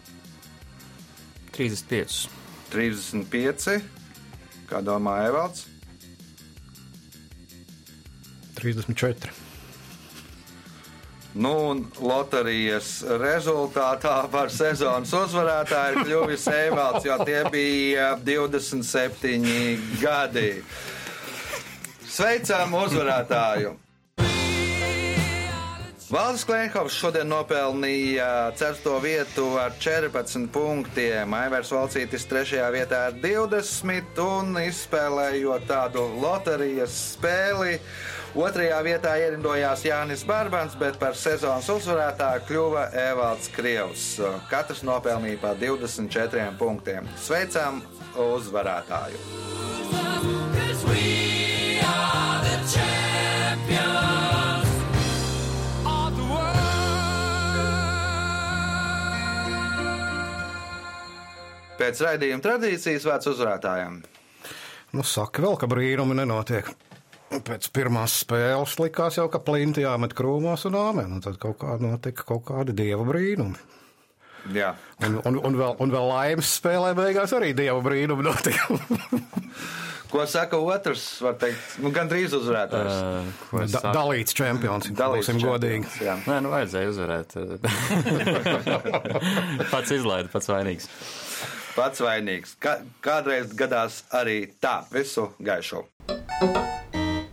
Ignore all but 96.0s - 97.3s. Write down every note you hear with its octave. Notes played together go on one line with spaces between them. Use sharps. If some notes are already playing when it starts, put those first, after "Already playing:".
D5
F#5 A5
F#3
A#4 D#5 D6
F2 D#4 B6